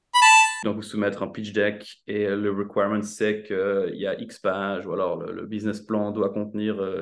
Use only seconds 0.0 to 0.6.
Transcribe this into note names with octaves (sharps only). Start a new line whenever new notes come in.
B5
A5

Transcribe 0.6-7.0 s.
d'un coup soumettre un pitch deck et le requirement c'est qu'il y a X pages ou alors le, business plan doit contenir